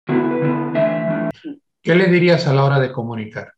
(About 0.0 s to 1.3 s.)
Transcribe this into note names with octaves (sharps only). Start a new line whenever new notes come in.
D3 B3 E4 F#4
B4
D3 B3 E4
E3 A3 D4 E5
E3 A3 D4